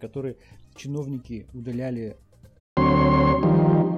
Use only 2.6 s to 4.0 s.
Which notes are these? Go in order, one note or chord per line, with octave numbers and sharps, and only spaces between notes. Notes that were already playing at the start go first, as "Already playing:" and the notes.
D2 F#3 C4 C#5 C6
D#3 F3 G3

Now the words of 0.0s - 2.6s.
которые чиновники удаляли